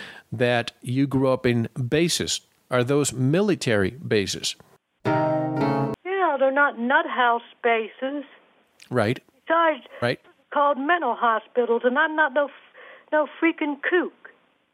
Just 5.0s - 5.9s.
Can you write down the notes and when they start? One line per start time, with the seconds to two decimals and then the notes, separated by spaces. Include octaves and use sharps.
5.05 C3 D#3 A#4 D#5
5.57 C#3 A3 A#4